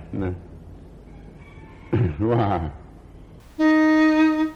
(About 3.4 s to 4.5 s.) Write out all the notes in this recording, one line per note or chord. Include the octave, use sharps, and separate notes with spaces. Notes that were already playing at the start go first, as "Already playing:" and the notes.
D#4